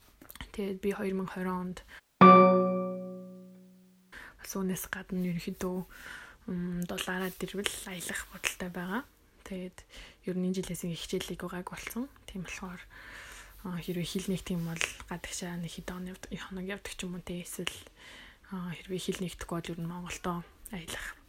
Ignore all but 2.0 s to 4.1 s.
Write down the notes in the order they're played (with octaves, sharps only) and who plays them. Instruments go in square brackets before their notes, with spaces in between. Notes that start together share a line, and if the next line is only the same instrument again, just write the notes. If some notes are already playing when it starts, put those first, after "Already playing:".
[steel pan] F#3 [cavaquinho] D6